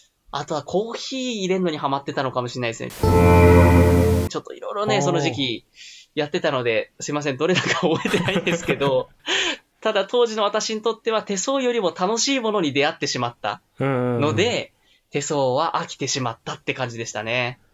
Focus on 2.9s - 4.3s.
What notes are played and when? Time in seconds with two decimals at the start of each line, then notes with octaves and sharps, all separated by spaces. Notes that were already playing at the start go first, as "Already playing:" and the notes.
3.03 F2 G#2 B2 D#3 A4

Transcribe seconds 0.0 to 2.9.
あとはコーヒー入れるのにハマってたのかもしれないですね。